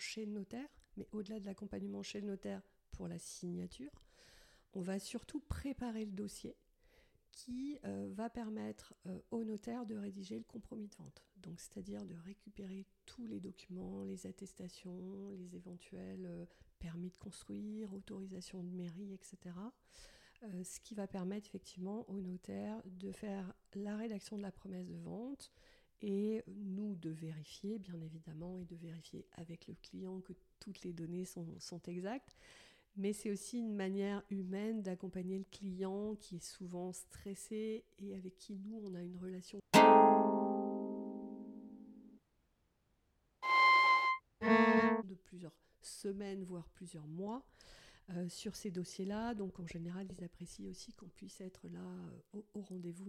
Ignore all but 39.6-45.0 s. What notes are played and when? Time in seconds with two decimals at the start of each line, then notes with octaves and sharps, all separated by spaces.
39.74 G#3 A3 C4 D#4 G4 G#4
43.46 C6
44.43 A3 A#3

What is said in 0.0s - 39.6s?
chez le notaire, mais au-delà de l'accompagnement chez le notaire pour la signature, on va surtout préparer le dossier qui euh, va permettre euh, au notaire de rédiger le compromis de vente. Donc, c'est-à-dire de récupérer tous les documents, les attestations, les éventuels euh, permis de construire, autorisation de mairie, etc. ce qui va permettre effectivement au notaire de faire la rédaction de la promesse de vente et nous de vérifier, bien évidemment, et de vérifier avec le client que toutes les données sont, sont exactes mais c'est aussi une manière humaine d'accompagner le client qui est souvent stressé et avec qui nous, on a une relation